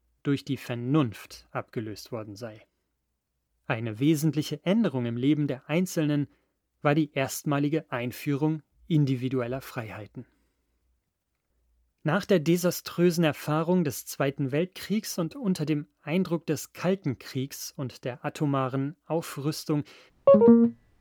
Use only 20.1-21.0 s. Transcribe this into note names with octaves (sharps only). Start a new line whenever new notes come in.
C#5
G#3
A#4
A#3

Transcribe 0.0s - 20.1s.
durch die Vernunft abgelöst worden sei. Eine wesentliche Änderung im Leben der Einzelnen war die erstmalige Einführung individueller Freiheiten. Nach der desaströsen Erfahrung des Zweiten Weltkriegs und unter dem Eindruck des Kalten Kriegs und der atomaren Aufrüstung